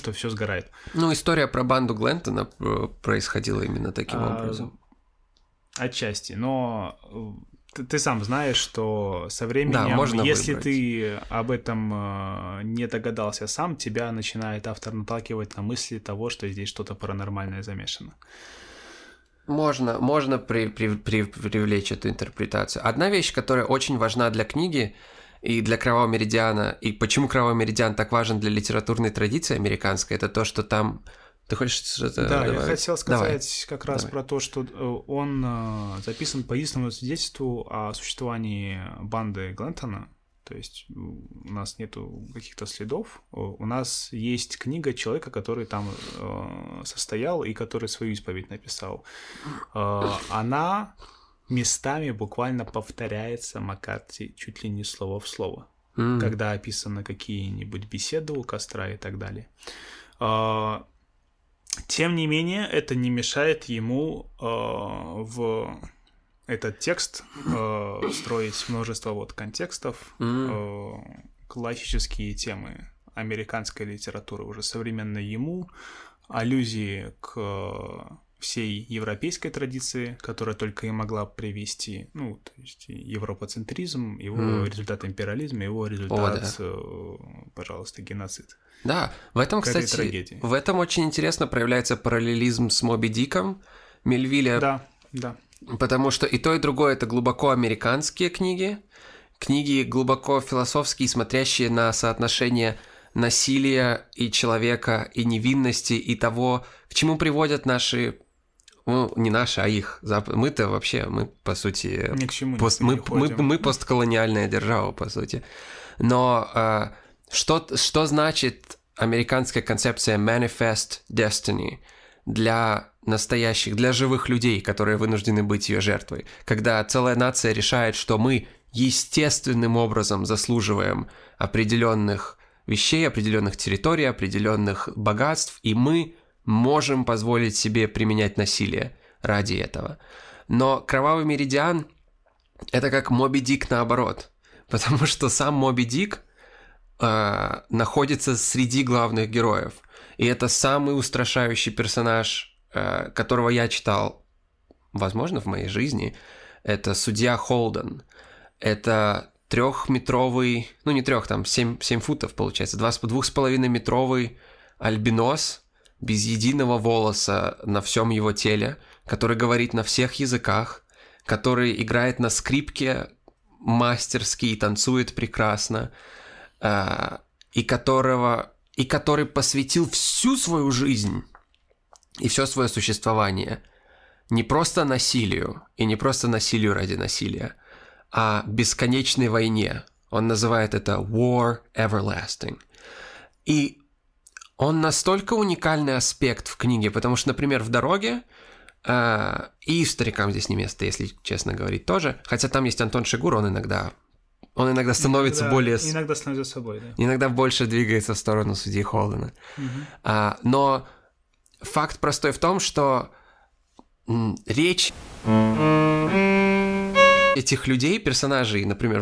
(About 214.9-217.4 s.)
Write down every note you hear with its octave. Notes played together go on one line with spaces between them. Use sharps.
A2
D#3
G3
C#5